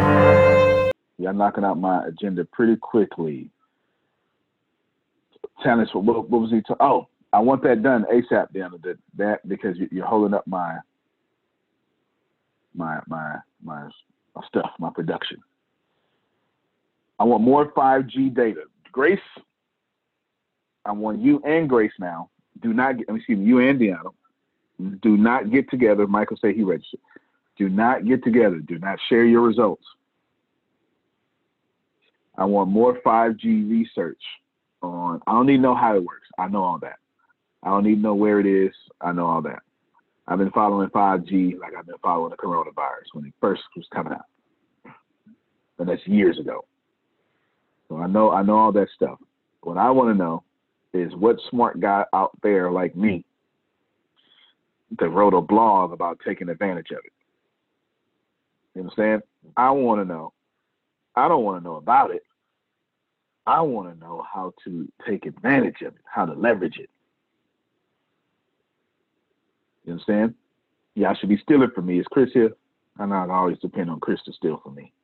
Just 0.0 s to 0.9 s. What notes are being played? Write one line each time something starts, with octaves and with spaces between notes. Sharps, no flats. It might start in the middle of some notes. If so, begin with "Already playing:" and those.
Already playing: G2 D3 F3
C5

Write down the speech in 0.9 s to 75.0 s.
I'm knocking out my agenda pretty quickly. Tennis, what, what was he? T- oh, I want that done ASAP, Dan. That, that because you're holding up my my my my stuff, my production. I want more 5G data. Grace, I want you and Grace now. Do not get, excuse me, you and Deanna. Do not get together. Michael say he registered. Do not get together. Do not share your results. I want more 5G research on. I don't need to know how it works. I know all that. I don't need to know where it is. I know all that. I've been following 5G like I've been following the coronavirus when it first was coming out. And that's years ago. So I know I know all that stuff. What I want to know is what smart guy out there like me that wrote a blog about taking advantage of it. You understand? I want to know. I don't want to know about it. I want to know how to take advantage of it, how to leverage it. You understand? I should be stealing from me. Is Chris here? I know I always depend on Chris to steal from me.